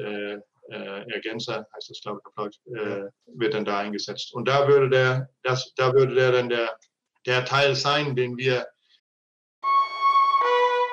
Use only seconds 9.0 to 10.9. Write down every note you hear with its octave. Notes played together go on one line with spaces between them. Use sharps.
C#6
B4